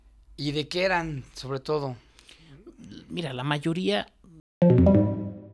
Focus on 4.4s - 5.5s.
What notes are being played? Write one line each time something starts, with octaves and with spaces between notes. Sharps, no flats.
F3
B2
F2
G3
G#2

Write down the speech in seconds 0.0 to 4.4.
¿Y de qué eran, sobre todo? Mira, la mayoría